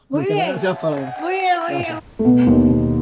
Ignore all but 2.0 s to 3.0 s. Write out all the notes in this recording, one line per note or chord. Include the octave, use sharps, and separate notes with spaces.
A3
B2 B3
D#2 D#3
B2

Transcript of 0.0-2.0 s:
Muy Muchas bien. gracias para... Muy bien, muy bien, Gracias.